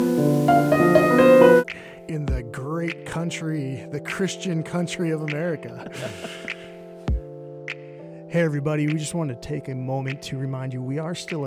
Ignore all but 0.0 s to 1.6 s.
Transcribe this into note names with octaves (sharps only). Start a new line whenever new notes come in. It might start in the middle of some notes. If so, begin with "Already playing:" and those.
Already playing: F3 B3
D3
D3 F5
D#5
F3
D#5
B3
C5
F3 B4